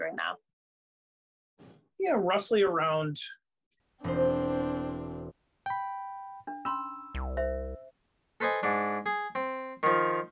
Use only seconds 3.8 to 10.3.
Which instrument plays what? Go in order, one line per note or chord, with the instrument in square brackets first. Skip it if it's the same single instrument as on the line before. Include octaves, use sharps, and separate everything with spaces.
[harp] E1 C5 [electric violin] C4 D4
[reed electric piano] G5 B5
[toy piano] D4
[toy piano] C#4 B5 C6 [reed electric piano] E6
[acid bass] C2
[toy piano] C5 E5
[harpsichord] A4 B4 C5 D#5 G#5
G#2 D4
G#4
C4
D#3 F3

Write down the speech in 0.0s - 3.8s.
right now? Yeah, roughly around,